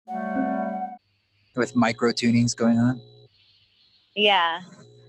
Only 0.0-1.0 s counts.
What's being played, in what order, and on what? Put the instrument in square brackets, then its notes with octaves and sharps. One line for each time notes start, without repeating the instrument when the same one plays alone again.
[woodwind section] F#3 G3 A3 [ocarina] F#5
[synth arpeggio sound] C4